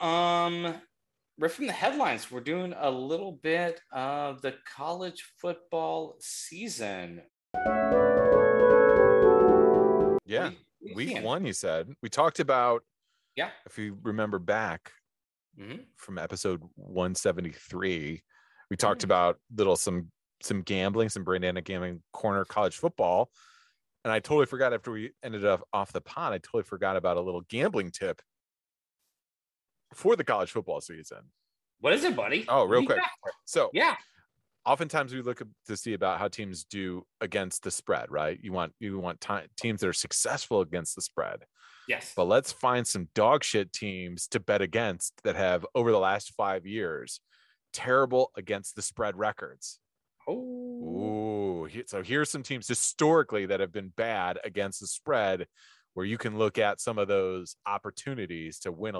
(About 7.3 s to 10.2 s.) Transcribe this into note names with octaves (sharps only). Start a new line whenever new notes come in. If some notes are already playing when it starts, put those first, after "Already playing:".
F#5
A3 C#5 E5
C#4
B4 D5
B2
B2 C#5
B4
B2 A4 C#5
A3
B4
C#4 A4 C#5
C#4 C#5
G4 B4
B2
C#4 F#4 A4
A3 F#4
E4 G4
C#4
B2 E4 G4
G3
E4 G4